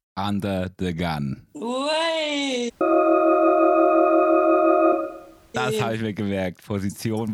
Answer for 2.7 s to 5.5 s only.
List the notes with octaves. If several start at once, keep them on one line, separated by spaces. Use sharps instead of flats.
E4 F#4 C#5 D#5 F5 D#6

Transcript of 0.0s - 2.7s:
Under the Gun. Way.